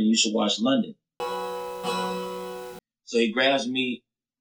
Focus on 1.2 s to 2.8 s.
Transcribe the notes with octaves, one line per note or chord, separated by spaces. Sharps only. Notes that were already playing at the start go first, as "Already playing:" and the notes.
Already playing: F#3 C#4 F#4 B4
F#3 C#4 F#4 B4